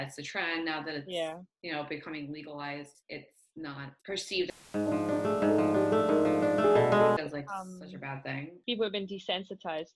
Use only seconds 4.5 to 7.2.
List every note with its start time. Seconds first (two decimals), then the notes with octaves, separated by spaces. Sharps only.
4.74 G#2
4.86 D4
4.92 F3
5.09 D4 D#4
5.24 A3 G#4
5.42 G#2
5.49 A4
5.58 F3
5.74 D4 G4
5.91 A3 A4
6.09 G#2 A#4
6.25 F3
6.42 D4
6.58 A3
6.64 G#4
6.75 B2 A4
6.92 G#3
7.00 A4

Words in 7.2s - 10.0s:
as like Um, such a bad thing. People have been desensitized